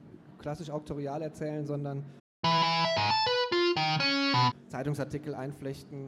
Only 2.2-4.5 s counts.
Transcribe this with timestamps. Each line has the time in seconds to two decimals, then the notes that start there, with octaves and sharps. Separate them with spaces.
2.44 E3
2.63 E3
2.85 E5
2.97 G#2
3.10 A5
3.26 B4
3.52 F4
3.76 D#3
4.00 C#4
4.34 B2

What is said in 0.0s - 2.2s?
klassisch auktorial erzählen, sondern